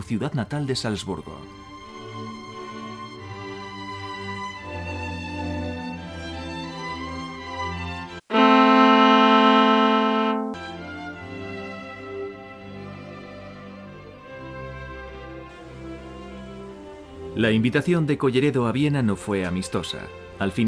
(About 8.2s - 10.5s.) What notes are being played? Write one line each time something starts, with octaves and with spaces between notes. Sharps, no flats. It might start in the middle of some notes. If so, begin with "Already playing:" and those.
A3 C4